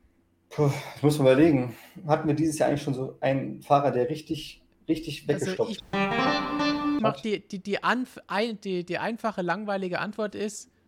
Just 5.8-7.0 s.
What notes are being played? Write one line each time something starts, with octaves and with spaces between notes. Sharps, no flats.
G3
A#3
C4
D4
D4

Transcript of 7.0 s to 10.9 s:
mach Die, die, die, die, die einfache, langweilige Antwort ist